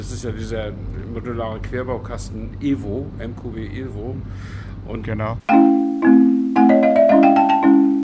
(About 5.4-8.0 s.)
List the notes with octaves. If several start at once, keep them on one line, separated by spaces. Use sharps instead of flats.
A3 C#4 E4 F5 G5
A3 C4 E4
A3 C4 E4 F#5 G#5
C#5 D#5
D#5 F5
D5 E5
G#3 C#4 E4 D#5 F5
F5 G5
G5 A5
G5 A5
G#3 C#4 E4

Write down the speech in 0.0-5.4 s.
Das ist ja dieser modulare Querbaukasten Evo, MQB Evo. Und genau.